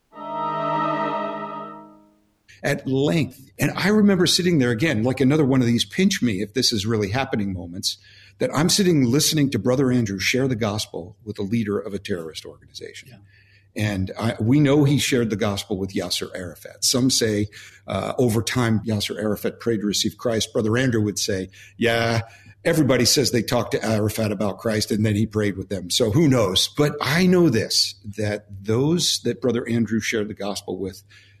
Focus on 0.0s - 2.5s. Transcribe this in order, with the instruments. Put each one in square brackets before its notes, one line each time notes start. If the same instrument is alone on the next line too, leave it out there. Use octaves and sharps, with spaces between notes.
[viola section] D#3 G#3 D4 D#5 E5 A#5